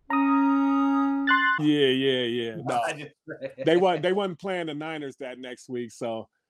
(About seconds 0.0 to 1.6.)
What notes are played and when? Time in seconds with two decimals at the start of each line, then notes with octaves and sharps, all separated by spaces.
0.10 C#4 A#5 D#6
1.27 C6 F#6 A6